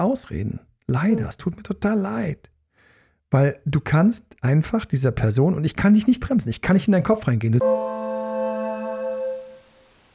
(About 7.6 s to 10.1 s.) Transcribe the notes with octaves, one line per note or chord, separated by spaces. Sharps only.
A3 C5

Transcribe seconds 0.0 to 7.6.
Ausreden. Leider, es tut mir total leid. Weil du kannst einfach dieser Person, und ich kann dich nicht bremsen, ich kann nicht in deinen Kopf reingehen. Du